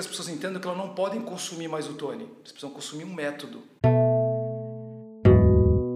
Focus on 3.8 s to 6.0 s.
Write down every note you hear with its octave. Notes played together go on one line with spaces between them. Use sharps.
B2 A3
D1 E2 G#2 B2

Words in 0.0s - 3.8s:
as pessoas entendam que elas não podem consumir mais o Tony. Eles precisam consumir um método,